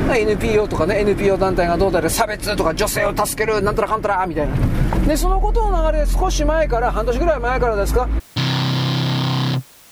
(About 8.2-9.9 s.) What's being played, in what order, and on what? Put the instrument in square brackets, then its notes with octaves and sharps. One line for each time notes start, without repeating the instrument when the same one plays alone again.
[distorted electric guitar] C3 E3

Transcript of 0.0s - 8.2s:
NPO とかね NPO 団体がどうだろ差別とか女性を助けるなんたらかんたらみたいな。でそのことの流れで少し前から半年ぐらい前からですか？